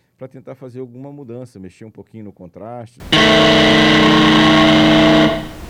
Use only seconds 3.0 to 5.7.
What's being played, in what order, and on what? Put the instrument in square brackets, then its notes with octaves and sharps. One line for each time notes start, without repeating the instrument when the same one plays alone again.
[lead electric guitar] D#3 A3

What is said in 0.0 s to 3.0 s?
para tentar fazer alguma mudança, mexer um pouquinho no contraste.